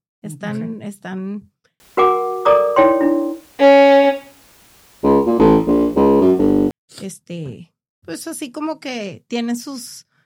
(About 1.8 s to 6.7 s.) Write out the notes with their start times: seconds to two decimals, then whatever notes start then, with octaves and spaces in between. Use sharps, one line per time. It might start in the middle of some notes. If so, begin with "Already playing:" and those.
1.97 F#4 A#4 F#5 G#5 D6
2.45 A4 A#4 D5 A#5 D6 D#6
2.76 D#4 E4 C#5 G5 C6
3.01 D4 E4
3.60 C#4
5.03 C#2
5.27 A#2
5.39 A1
5.67 A#1
5.96 C#2
6.21 F#2
6.38 G1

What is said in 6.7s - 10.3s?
este, pues así como que tienen sus,